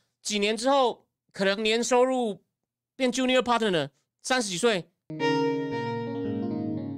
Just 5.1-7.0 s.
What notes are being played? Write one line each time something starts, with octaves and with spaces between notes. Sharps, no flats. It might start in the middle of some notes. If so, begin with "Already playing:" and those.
Already playing: D#3 D#4
C#3 C#4 A#4
A#2 A#3 A#4
C#4
A#3
G#2 G#3
F4
D#3 D#4
C#3 C#4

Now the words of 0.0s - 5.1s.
几年之后，可能年收入 变 junior partner，三十几岁